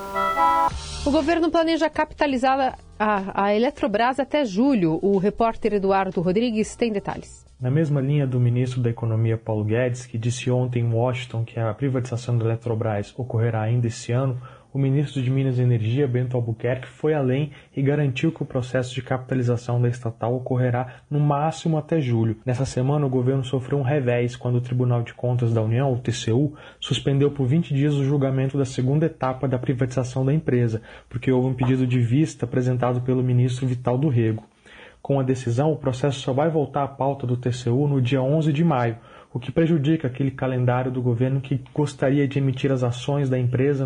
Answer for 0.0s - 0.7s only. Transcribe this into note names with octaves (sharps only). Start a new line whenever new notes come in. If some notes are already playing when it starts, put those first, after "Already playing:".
Already playing: G3
E5
C#4 E4 E5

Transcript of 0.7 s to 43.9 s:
O governo planeja capitalizar a, a Eletrobras até julho. O repórter Eduardo Rodrigues tem detalhes. Na mesma linha do ministro da Economia Paulo Guedes, que disse ontem em Washington que a privatização da Eletrobras ocorrerá ainda esse ano, o ministro de Minas e Energia, Bento Albuquerque, foi além e garantiu que o processo de capitalização da estatal ocorrerá no máximo até julho. Nessa semana, o governo sofreu um revés quando o Tribunal de Contas da União, o TCU, suspendeu por 20 dias o julgamento da segunda etapa da privatização da empresa, porque houve um pedido de vista apresentado pelo ministro Vital do Rego. Com a decisão, o processo só vai voltar à pauta do TCU no dia 11 de maio, o que prejudica aquele calendário do governo que gostaria de emitir as ações da empresa